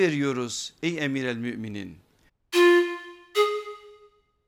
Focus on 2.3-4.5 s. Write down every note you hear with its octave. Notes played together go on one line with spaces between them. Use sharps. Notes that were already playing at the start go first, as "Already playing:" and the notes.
F4
G#4